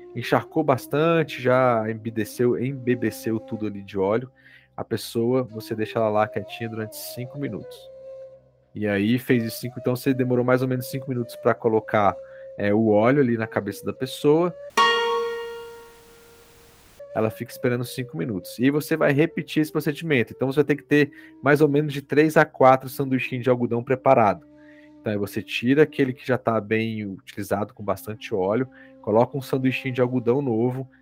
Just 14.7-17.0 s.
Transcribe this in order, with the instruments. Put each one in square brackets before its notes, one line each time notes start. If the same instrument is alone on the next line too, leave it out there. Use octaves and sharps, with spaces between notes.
[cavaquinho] A#4 C#6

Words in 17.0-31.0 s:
ela fica esperando 5 minutos. E você vai repetir esse procedimento. Então você vai ter que ter mais ou menos de 3 a 4 sanduichinhos de algodão preparado. Então aí você tira aquele que já está bem utilizado com bastante óleo, coloca um sanduichinho de algodão novo,